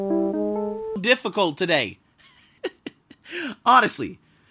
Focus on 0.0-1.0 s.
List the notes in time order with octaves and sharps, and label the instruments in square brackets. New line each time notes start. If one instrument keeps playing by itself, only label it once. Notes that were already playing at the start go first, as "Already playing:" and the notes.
Already playing: [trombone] G3
[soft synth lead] E4
[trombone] G#3 [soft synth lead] D#4
[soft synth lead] A4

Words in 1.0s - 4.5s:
difficult today? Honestly.